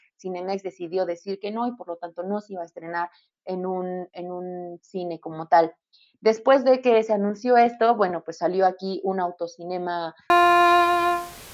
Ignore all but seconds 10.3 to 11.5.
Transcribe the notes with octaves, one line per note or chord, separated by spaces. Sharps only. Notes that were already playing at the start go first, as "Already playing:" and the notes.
Already playing: F4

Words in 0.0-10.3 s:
Cinemex decidió decir que no y por lo tanto no se iba a estrenar en un, en un cine como tal. Después de que se anunció esto, bueno, pues salió aquí un autocinema